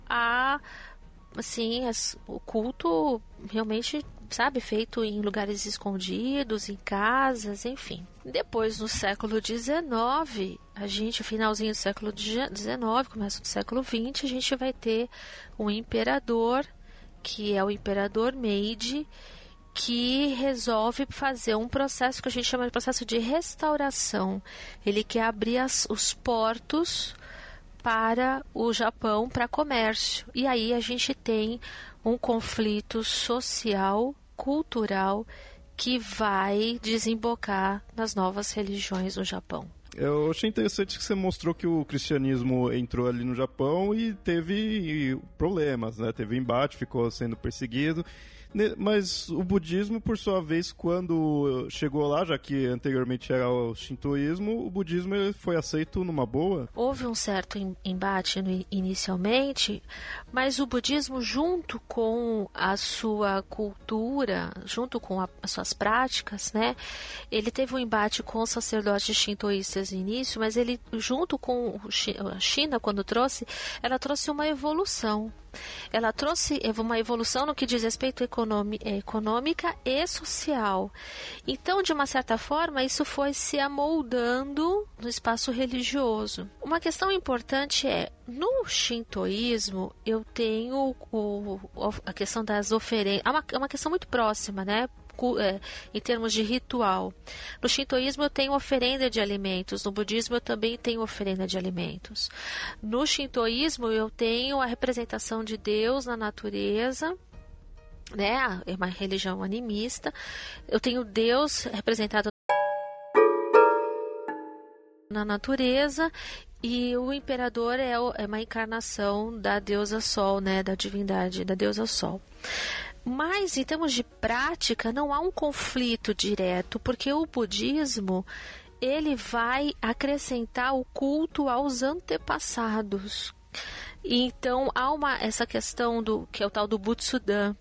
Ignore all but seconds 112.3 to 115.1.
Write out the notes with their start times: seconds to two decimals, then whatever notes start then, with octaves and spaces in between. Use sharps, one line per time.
112.49 D5 G#5 B5
113.15 D#4 F4 G#4 A4 C#5
113.53 E4 G#4 A4 B4 D5 A#5
114.28 D#4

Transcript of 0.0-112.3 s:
a assim, as, o culto realmente sabe, feito em lugares escondidos, em casas, enfim. Depois, no século XIX, a gente, finalzinho do século XIX, começo do século XX, a gente vai ter um imperador, que é o imperador Meiji, que resolve fazer um processo que a gente chama de processo de restauração. Ele quer abrir as, os portos para o Japão para comércio. E aí a gente tem um conflito social, cultural que vai desembocar nas novas religiões no Japão. Eu achei interessante que você mostrou que o cristianismo entrou ali no Japão e teve problemas, né? Teve embate, ficou sendo perseguido. Mas o budismo, por sua vez, quando chegou lá, já que anteriormente era o shintoísmo, o budismo foi aceito numa boa? Houve um certo embate inicialmente, mas o budismo, junto com a sua cultura, junto com a, as suas práticas, né, ele teve um embate com os sacerdotes shintoístas no início, mas ele, junto com a China, quando trouxe, ela trouxe uma evolução. Ela trouxe uma evolução no que diz respeito à econômica e social. Então, de uma certa forma, isso foi se amoldando no espaço religioso. Uma questão importante é, no shintoísmo, eu tenho o, a questão das oferendas. É uma, é uma questão muito próxima, né? É, em termos de ritual. No shintoísmo eu tenho oferenda de alimentos, no budismo eu também tenho oferenda de alimentos. No shintoísmo eu tenho a representação de Deus na natureza, né, é uma religião animista. Eu tenho Deus representado